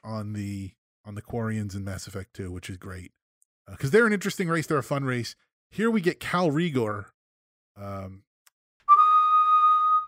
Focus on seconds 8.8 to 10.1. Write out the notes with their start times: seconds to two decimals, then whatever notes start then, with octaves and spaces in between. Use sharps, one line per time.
8.88 D6
8.97 D#6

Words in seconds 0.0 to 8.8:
on the on the Quarians in Mass Effect 2, which is great because uh, they're an interesting race. They're a fun race. Here we get Kal'Reegar, um,